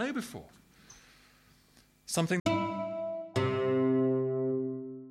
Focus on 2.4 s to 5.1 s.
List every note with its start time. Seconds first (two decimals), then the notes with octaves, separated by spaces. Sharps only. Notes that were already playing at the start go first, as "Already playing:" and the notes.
2.46 E4
3.36 C3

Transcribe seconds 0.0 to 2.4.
know before, something